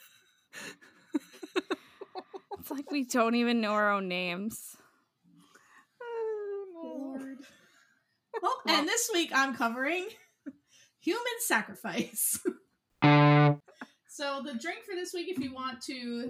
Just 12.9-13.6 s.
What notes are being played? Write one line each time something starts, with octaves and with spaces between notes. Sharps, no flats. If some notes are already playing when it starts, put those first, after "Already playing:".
D3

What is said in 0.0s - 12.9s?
It's like we don't even know our own names. Oh, Lord. Well, and this week I'm covering human sacrifice.